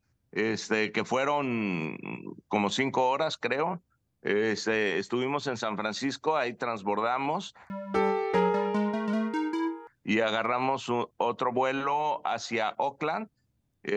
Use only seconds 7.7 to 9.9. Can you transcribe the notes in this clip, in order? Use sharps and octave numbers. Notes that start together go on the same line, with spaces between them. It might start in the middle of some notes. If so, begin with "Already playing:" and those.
Already playing: G3
G4 A4
F#3 G#4 A#4
G3
G#3
A3
G#3
A3
D#4
E4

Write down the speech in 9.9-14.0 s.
y agarramos otro vuelo hacia Oakland,